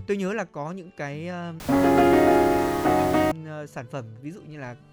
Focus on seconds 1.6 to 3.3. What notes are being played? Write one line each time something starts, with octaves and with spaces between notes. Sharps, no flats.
F#2 C#3 C#4
F4 G#4
F4 G#4
D#4 F#4
F4 G#4
F#2 C#3 D#4 F#4
D#4 F#4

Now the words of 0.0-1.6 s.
Tôi nhớ là có những cái